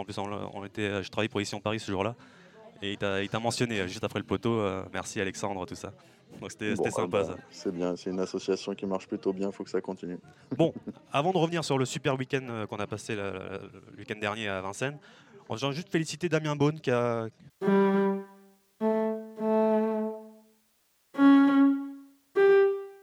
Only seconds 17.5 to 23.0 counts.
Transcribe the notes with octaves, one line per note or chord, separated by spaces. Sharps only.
G3
A3
A3
C#4
G4